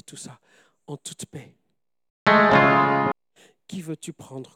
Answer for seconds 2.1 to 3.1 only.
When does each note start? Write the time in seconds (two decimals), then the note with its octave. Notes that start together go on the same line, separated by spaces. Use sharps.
2.27 G#3 A3
2.51 C#3 G#3 F4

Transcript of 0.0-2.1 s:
tout ça en toute paix.